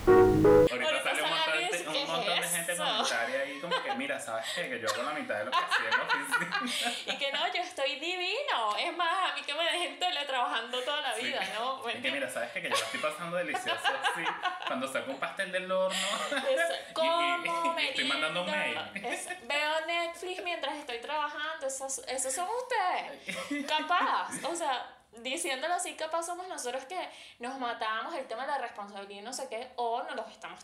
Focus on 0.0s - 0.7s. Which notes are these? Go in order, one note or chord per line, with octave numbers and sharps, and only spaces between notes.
G#2 F#4 A#4
D#3
G#4 B4